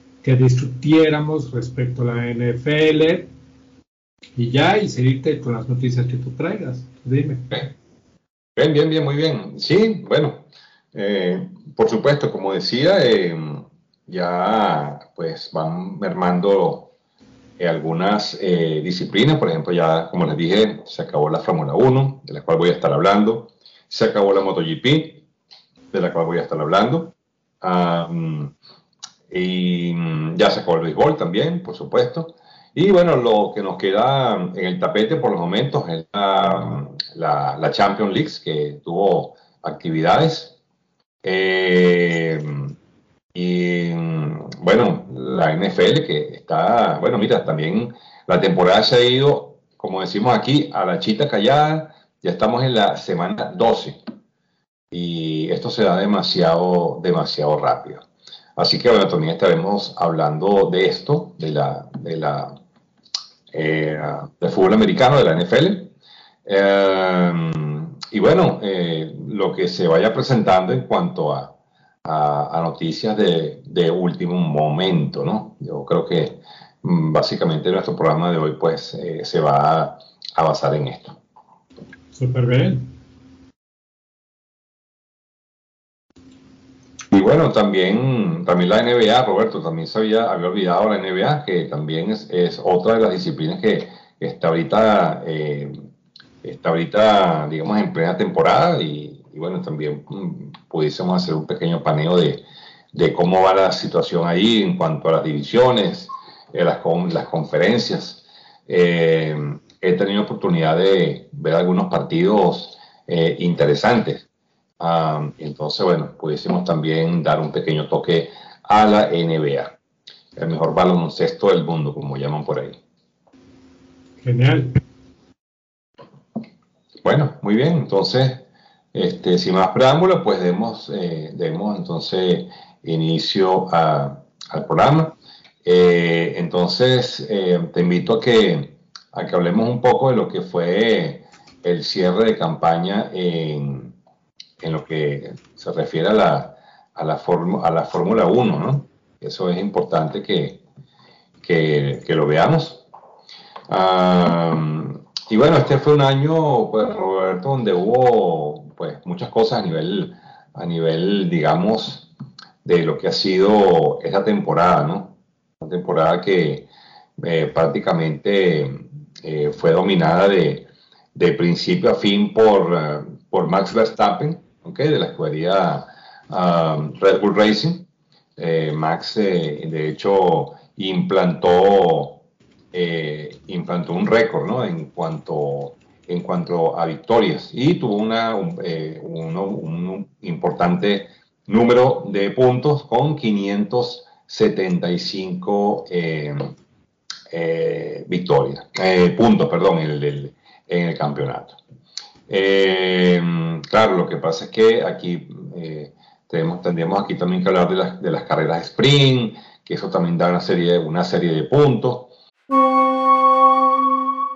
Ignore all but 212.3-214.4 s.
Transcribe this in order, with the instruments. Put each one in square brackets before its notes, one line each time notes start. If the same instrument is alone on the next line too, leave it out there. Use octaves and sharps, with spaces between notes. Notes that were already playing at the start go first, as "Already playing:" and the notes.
[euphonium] C4 [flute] C#6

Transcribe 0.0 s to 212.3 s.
que discutiéramos respecto a la NFL y ya, y seguirte con las noticias que tú traigas. Dime. Bien, bien, bien, muy bien. Sí, bueno, eh, por supuesto, como decía, eh, ya pues van mermando eh, algunas disciplinas, por ejemplo, ya como les dije, se acabó la Fórmula 1, de la cual voy a estar hablando, se acabó la MotoGP, de la cual voy a estar hablando, mm, y mm, ya se acabó el béisbol también, por supuesto, y bueno, lo que nos queda en el tapete por los momentos es la, la, Champions League, que tuvo actividades. Eh, y bueno, la NFL que está, bueno, mira, también la temporada se ha ido, como decimos aquí, a la chita callada. Ya estamos en la semana 12 y esto se da demasiado, demasiado rápido. Así que bueno, también estaremos hablando de esto, de la, de la eh, de fútbol americano, de la NFL. Eh, y bueno, eh, lo que se vaya presentando en cuanto a, a, noticias de, de, último momento, ¿no? Yo creo que mm, básicamente nuestro programa de hoy pues se va a, a basar en esto. Súper bien. Y bueno, también, también la NBA, Roberto, también se había, olvidado la NBA, que también es, es otra de las disciplinas que está ahorita, eh, está ahorita, digamos, en plena temporada y, bueno, también mm, pudiésemos hacer un pequeño paneo de, de, cómo va la situación ahí en cuanto a las divisiones, eh, las, las conferencias. Eh, he tenido oportunidad de ver algunos partidos interesantes. Ah, entonces, bueno, pudiésemos también dar un pequeño toque a la NBA, el mejor baloncesto del mundo, como llaman por ahí. Genial. Bueno, muy bien, entonces, este, sin más preámbulos, pues demos, eh, entonces inicio al programa. Eh, entonces, eh, te invito a que, a que hablemos un poco de lo que fue el cierre de campaña en en lo que se refiere a la, a la, Fórmula 1, ¿no? Eso es importante que, que, lo veamos. y bueno, este fue un año, pues, Roberto, donde hubo pues, muchas cosas a nivel, a nivel, digamos, de lo que ha sido esta temporada, ¿no? Una temporada que eh, prácticamente eh, fue dominada de, de principio a fin por, eh, por Max Verstappen, de la escudería um, Red Bull Racing. Max, de hecho, implantó, implantó un récord ¿no? en, cuanto, en cuanto a victorias y tuvo una, un, importante número de puntos con 575 eh, victorias, eh, puntos, perdón, en el, campeonato. Eh, claro, lo que pasa es que aquí tenemos, tendríamos aquí también que hablar de las, de carreras sprint, que eso también da una serie, una serie de puntos.